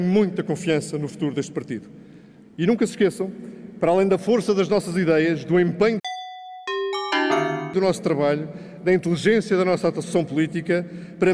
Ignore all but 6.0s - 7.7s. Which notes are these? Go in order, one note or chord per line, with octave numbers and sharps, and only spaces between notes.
F#5
G4
G#5 D6
D4 E4 F#4 D#5 A5
D3 D#3 B3 F6 C#7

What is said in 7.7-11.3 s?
do nosso trabalho, da inteligência da nossa atuação política, para